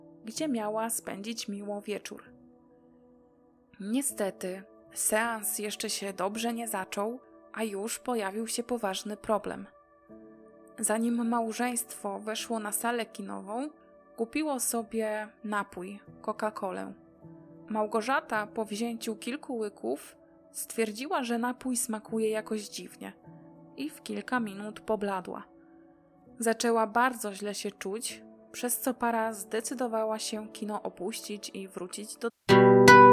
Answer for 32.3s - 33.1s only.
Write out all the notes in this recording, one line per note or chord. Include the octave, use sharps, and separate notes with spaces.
B2 G3
B4